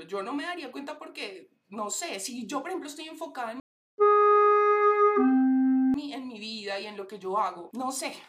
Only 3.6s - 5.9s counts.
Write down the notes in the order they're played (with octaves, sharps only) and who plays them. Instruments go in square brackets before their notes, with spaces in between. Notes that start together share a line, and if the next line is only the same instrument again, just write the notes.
[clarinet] G#4
C4